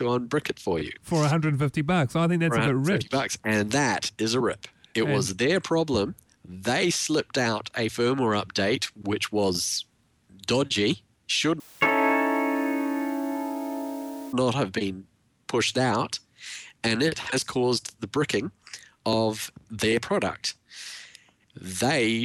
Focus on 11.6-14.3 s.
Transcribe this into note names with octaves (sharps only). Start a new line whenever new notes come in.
C#4 D#4 E4 A4 C#5